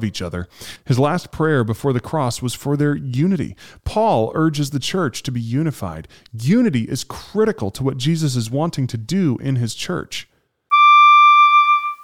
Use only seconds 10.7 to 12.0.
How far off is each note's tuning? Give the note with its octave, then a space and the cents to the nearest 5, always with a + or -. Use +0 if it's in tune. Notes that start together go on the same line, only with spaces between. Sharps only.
D6 +10